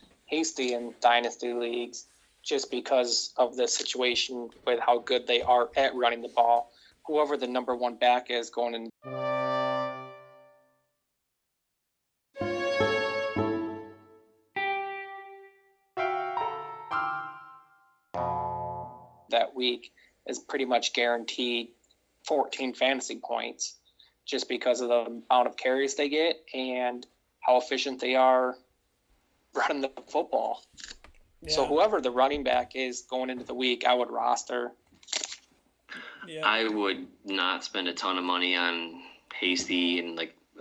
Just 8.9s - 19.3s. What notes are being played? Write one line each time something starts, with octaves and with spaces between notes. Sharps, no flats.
C3 D5
F4 C#5
A4
E4 A4
G4
F#4 E5 F5 G5
A4 A#5
G5 C6 D6 E6 F6
F2 B2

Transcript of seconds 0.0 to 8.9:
Hasty in dynasty leagues, just because of the situation with how good they are at running the ball. Whoever the number one back is going into